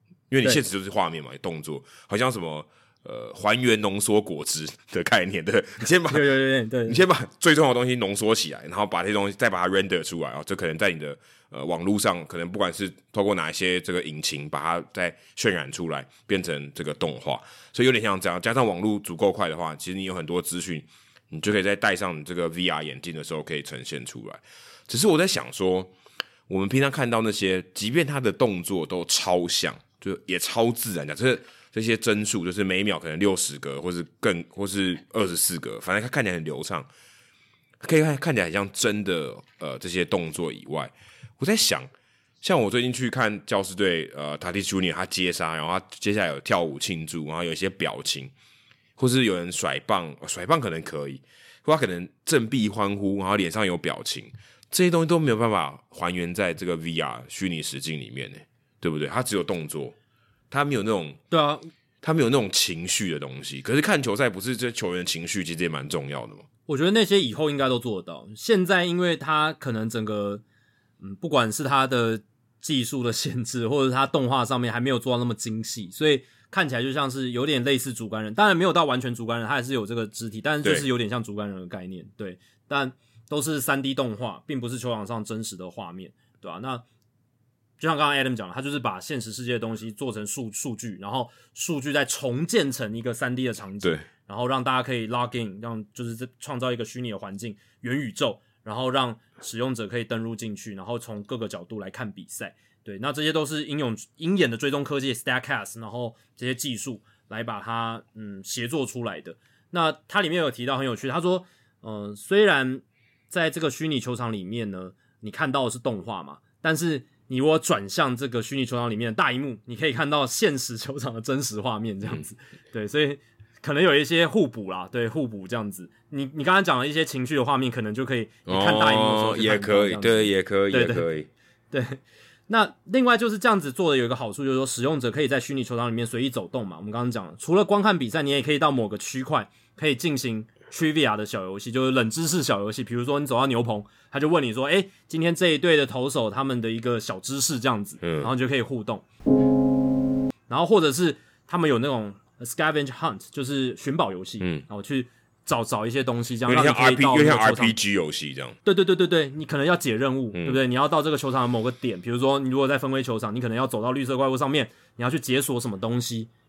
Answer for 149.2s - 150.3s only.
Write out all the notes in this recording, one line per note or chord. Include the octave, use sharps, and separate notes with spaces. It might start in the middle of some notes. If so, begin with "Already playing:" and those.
C#3 G#3 C4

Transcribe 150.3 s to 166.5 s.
然后或者是 他们有那种 Scavenge Hunt，就是寻宝游戏，然后去 找找一些东西，这样让你可以到像 RPG 游戏这样。对对对对对，你可能要解任务，对不对？你要到这个球场的某个点，比如说你如果在分威球场，你可能要走到绿色怪物上面，你要去解锁什么东西，